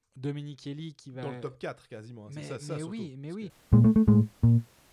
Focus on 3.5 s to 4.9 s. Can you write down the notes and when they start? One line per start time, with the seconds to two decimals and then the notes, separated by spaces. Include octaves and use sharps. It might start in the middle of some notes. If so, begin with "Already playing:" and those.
3.73 A#2 G#3
3.84 A3
3.96 A3
4.08 A2 G#3
4.43 A#2